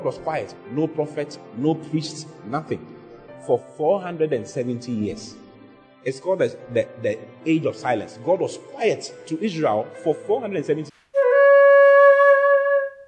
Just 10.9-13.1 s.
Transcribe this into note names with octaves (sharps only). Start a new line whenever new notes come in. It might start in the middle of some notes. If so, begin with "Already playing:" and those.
C#5
B4
C#5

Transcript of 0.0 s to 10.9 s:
was quiet. No prophet, no priest, nothing. For 470 years. It's called the, the, the, age of silence. God was quiet to Israel for 470